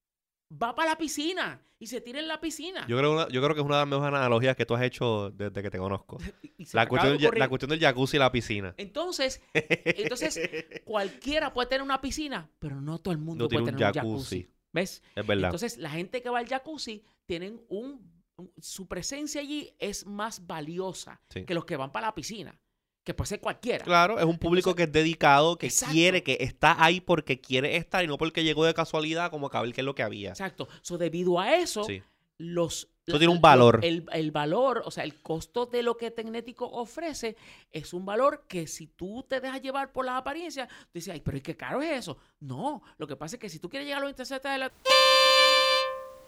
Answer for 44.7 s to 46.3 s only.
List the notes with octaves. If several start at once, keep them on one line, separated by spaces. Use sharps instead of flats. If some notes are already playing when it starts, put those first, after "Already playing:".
C5 D5